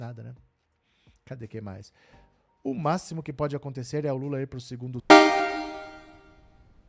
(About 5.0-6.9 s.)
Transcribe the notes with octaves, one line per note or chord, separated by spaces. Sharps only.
D#4 G4 F5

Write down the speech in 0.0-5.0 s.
nada, né? Cadê que mais? O máximo que pode acontecer é o Lula ir para o segundo